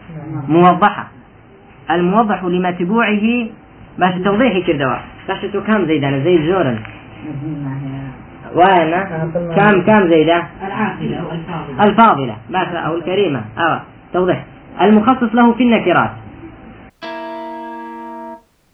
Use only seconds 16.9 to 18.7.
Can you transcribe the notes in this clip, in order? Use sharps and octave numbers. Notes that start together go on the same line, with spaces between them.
A#3 E4